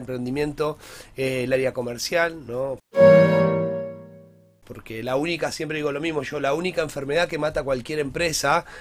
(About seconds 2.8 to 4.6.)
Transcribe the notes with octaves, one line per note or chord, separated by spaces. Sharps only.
G#2 E3 G3 A#3 C#5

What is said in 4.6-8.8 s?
Porque la única, siempre digo lo mismo yo, la única enfermedad que mata cualquier empresa